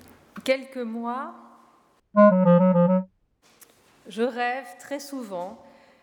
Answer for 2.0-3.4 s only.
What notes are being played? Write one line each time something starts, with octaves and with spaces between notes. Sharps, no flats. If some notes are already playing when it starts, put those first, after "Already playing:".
G#3
F#3
F3
F#3
F3
F#3